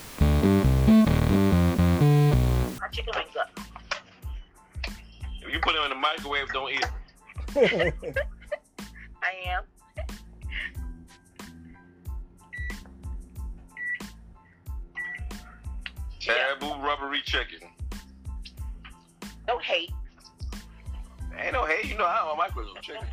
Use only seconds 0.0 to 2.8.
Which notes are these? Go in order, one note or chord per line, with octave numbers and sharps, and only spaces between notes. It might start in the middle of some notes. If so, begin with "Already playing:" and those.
D2
G2
C2
A3
D#1
G2
F2
F2
D3
B1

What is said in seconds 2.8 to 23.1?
my chicken wings up. If you put it in the microwave, don't eat it. I am. Yeah, Taboo rubbery chicken. no hate. Ain't no hey, you know how I don't microwave chicken.